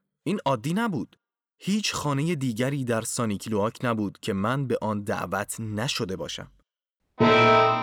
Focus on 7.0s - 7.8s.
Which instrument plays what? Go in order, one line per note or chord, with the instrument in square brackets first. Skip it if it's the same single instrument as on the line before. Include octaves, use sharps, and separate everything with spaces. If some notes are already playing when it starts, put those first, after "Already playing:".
[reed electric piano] A#2 [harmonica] C4 D#4 E4 [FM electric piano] A4